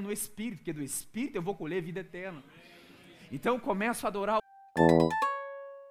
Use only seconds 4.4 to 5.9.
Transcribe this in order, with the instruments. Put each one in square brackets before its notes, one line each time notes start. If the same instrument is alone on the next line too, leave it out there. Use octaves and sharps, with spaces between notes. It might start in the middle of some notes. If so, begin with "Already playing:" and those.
Already playing: [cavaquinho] G5
[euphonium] E2 [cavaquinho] A5
[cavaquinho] B5
B5
A5
C#5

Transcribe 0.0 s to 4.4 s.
no espírito, porque do espírito eu vou colher vida eterna. Então eu começo a adorar